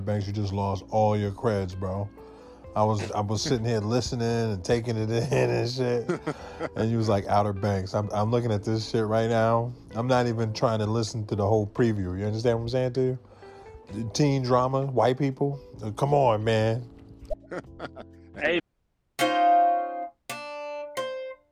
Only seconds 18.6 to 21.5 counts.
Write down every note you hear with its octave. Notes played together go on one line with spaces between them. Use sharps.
C#4 D#4 F4 C5
D4
C5